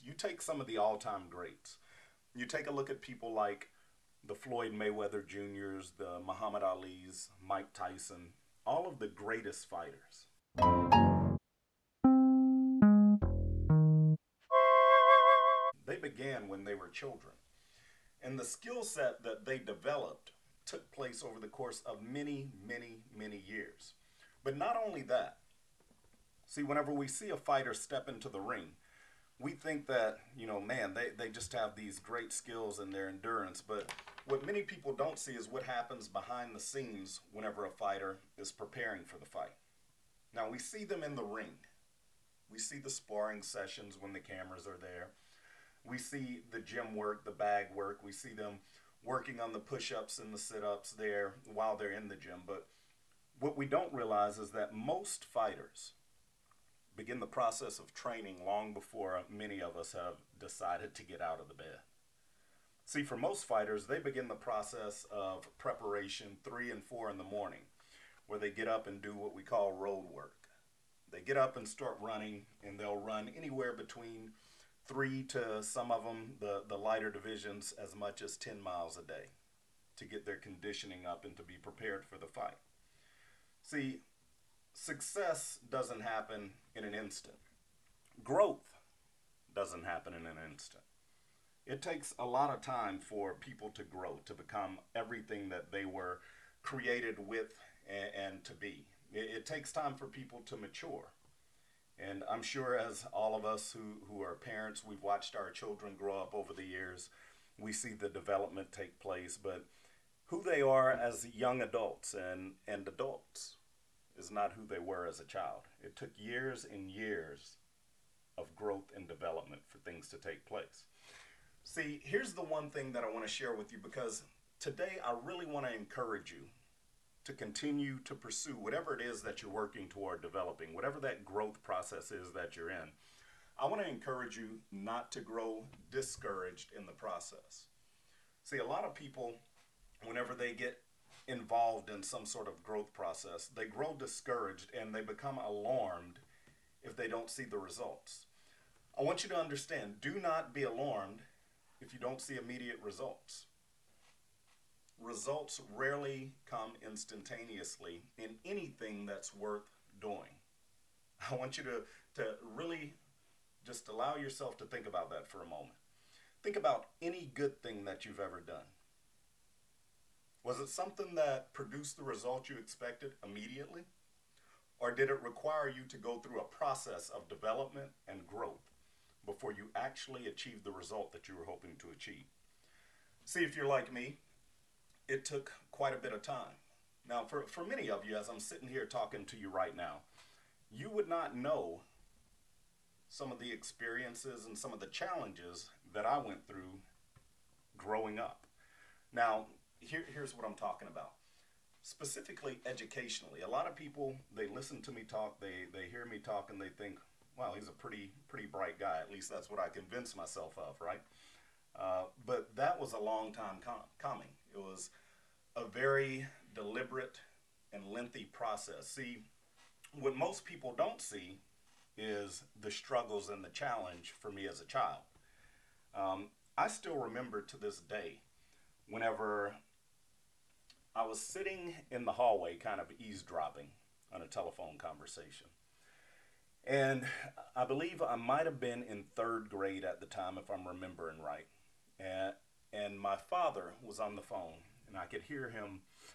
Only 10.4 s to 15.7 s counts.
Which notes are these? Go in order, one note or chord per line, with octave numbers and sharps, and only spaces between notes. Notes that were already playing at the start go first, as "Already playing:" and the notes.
G1 F2 C4 D#5 B5
F#1 E2 G#5 A#5
C4
G#3
E1
D#3
C5 E5 C6 C#6